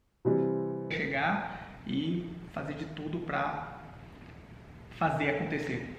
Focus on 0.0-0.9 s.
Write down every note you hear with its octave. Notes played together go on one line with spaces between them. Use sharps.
C3 E3 G3 C4